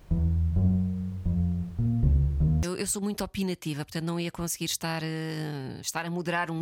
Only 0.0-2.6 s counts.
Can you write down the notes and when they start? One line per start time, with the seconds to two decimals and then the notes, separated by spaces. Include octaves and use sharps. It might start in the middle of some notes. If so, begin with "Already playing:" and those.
0.11 E2
0.56 F#2
1.25 F2
1.79 A#2
2.03 C#2
2.40 D#2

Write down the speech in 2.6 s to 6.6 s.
eu, eu sou muito opinativa, portanto não ia conseguir estar, eh, estar a moderar um